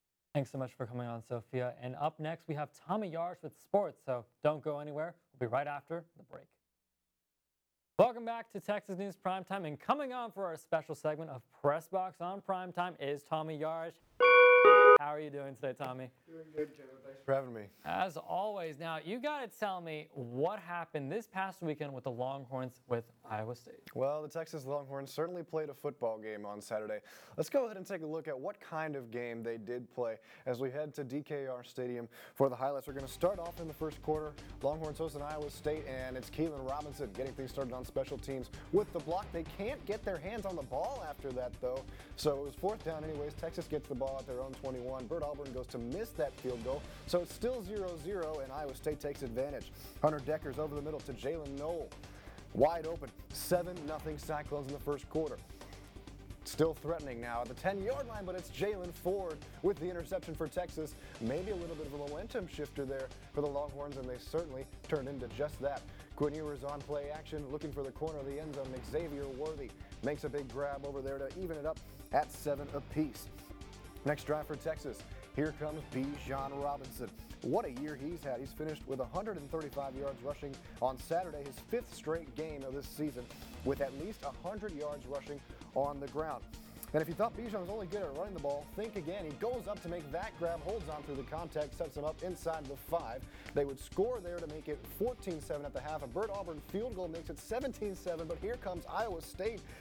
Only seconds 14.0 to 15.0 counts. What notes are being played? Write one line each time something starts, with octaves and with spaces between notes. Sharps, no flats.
B4 C#6 D7
G#4 B4